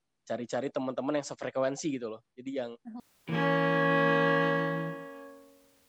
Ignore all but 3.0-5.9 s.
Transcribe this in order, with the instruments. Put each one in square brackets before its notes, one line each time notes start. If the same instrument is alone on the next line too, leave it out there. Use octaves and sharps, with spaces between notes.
[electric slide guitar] E3 [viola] A#3 C#4